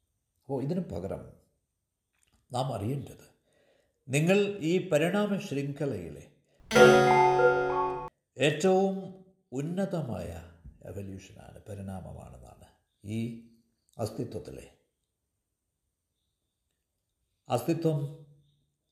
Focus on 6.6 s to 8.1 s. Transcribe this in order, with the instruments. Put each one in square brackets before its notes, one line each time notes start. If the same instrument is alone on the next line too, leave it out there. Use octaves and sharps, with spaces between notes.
[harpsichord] A3
[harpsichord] C#3 F#3 [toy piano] B4
[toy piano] F#5 A5
B4
A5 C#6